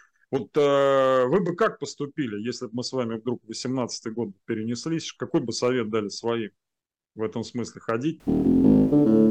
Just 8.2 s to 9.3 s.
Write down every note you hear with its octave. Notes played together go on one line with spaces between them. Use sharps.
D#1
F1
G#1
D3
A2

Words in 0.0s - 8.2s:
Вот э, вы бы как поступили, если бы мы с вами вдруг в 18 год перенеслись? Какой бы совет дали своим в этом смысле? Ходить,